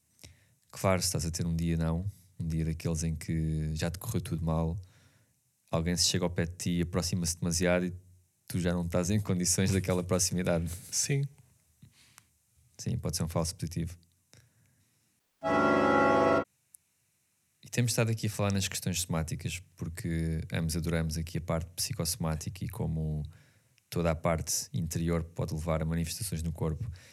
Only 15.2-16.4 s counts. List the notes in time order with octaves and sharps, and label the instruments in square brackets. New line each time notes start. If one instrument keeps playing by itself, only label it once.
[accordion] D2 G2 E3 C#4 E5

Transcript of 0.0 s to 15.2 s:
Claro, se estás a ter um dia não, um dia daqueles em que já te correu tudo mal, alguém se chega ao pé de ti e aproxima-se demasiado e tu já não estás em condições daquela proximidade. Sim. Sim, pode ser um falso positivo.